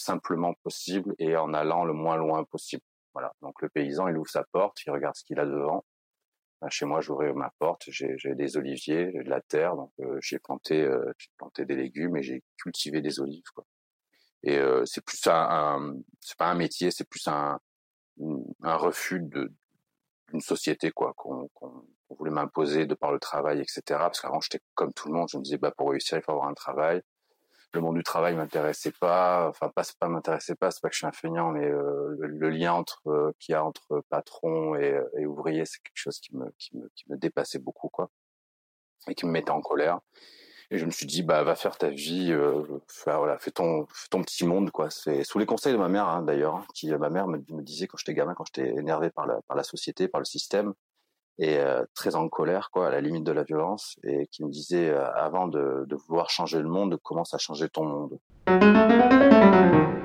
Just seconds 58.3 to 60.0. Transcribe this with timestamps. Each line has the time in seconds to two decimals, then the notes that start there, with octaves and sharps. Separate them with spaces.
58.47 F#3
58.61 G#3
58.75 A3
58.89 A#3
58.99 B3
59.11 C4
59.21 C#4
59.31 A3
59.41 G3
59.53 F#3
59.63 F3
59.73 D#3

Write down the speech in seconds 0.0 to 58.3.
simplement possible et en allant le moins loin possible. Voilà. Donc le paysan, il ouvre sa porte, il regarde ce qu'il a devant. Ben, chez moi, j'ouvrais ma porte, j'ai, j'ai des oliviers, j'ai de la terre, donc euh, j'ai planté, euh, j'ai planté des légumes et j'ai cultivé des olives, quoi. Et euh, c'est plus un, un c'est pas un métier, c'est plus un, un refus de d'une société quoi qu'on voulait m'imposer de par le travail etc parce qu'avant j'étais comme tout le monde je me disais bah pour réussir il faut avoir un travail. Le monde du travail m'intéressait pas enfin pas pas m'intéressait pas c'est pas que je suis un feignant mais euh, le, lien entre euh, qu'il y a entre patron et, et ouvrier c'est quelque chose qui me qui me qui me dépassait beaucoup quoi et qui me mettait en colère et je me suis dit, bah, va faire ta vie, euh, voilà, fais ton, fais ton petit monde, quoi. C'est sous les conseils de ma mère, hein, d'ailleurs, hein, qui, ma mère me, disait quand j'étais gamin, quand j'étais énervé par la, par la société, par le système, et euh, très en colère, quoi, à la limite de la violence, et qui me disait, euh, avant de, de, vouloir changer le monde, commence à changer ton monde,